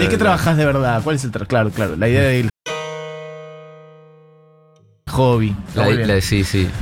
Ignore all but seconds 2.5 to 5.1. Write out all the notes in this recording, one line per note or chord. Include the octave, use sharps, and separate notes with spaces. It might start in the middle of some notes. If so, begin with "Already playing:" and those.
D#3 D#4 B4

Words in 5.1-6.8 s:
hobby. La- la- sí, sí.